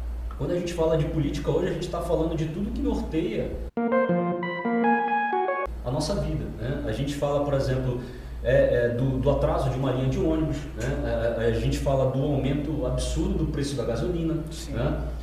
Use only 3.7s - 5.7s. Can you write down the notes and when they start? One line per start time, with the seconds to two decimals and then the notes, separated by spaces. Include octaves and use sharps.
3.77 A#3
3.92 C5
4.09 F3
4.43 B5
4.65 A#3
4.84 G#5
5.08 G#5
5.33 F#4
5.48 C#5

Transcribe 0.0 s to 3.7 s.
Quando a gente fala de política hoje, a gente está falando de tudo que norteia